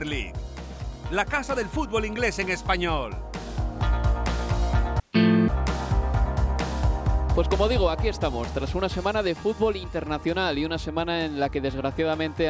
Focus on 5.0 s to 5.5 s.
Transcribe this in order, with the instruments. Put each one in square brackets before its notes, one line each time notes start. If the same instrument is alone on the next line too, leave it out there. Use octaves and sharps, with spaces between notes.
[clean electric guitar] A2 F3 A3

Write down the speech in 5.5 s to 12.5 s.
Pues como digo, aquí estamos, tras una semana de fútbol internacional y una semana en la que desgraciadamente